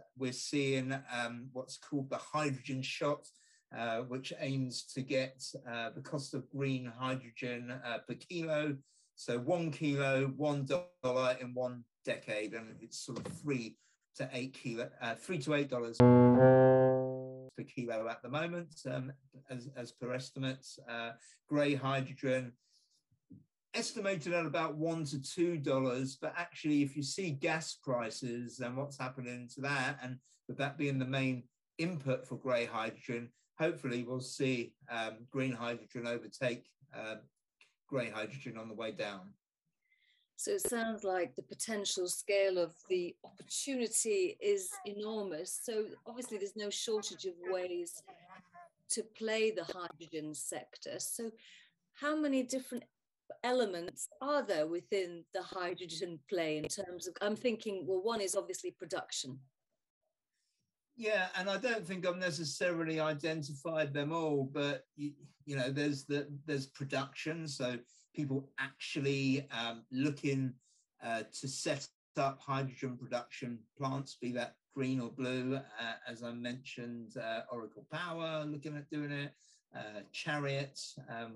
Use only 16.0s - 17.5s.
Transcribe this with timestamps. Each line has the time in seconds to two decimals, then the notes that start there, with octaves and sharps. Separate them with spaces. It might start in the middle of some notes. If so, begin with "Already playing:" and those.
Already playing: B2
16.38 C3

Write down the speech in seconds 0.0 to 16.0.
we're seeing um, what's called the hydrogen shot, uh, which aims to get uh, the cost of green hydrogen uh, per kilo So one kilo, one dollar in one decade, and it's sort of three to eight kilo, uh, three to eight dollars